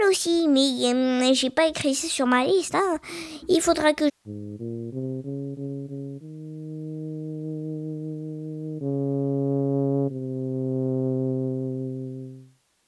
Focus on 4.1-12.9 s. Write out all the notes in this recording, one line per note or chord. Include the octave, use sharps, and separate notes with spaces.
G#2
A#2
C3
C#3
C#3
C#3
D#3
C#3
C3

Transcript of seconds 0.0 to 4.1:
aussi, mais hum, j'ai pas écrit ça sur ma liste. Hein. Il faudra que